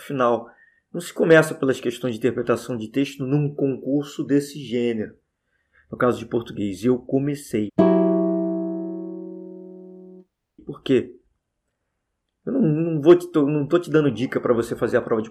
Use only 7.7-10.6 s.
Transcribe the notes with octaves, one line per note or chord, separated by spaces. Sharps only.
F#3 E4 F#4 G4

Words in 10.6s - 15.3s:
Por quê? Eu não, não vou te, não te dando dica para você fazer a prova de